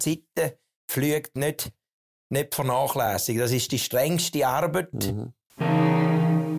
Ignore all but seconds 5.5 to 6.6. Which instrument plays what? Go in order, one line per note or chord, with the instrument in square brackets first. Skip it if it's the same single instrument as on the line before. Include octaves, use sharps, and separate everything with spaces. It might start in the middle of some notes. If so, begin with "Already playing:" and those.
[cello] C#3 D#4 [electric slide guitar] E3 A#4 A5